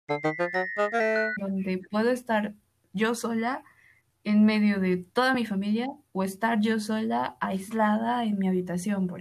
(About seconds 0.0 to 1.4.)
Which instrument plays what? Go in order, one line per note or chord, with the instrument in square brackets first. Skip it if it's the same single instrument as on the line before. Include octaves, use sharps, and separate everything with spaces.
[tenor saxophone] D3 [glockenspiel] C7
[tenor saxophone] D#3 [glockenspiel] B6
[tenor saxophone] F3 [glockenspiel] A6
[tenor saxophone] F#3 [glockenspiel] A#6
[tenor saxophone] G#3
A#3
[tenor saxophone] A3 [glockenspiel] B6
[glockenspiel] F#6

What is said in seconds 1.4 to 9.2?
donde puedo estar yo sola en medio de toda mi familia o estar yo sola aislada en mi habitación, por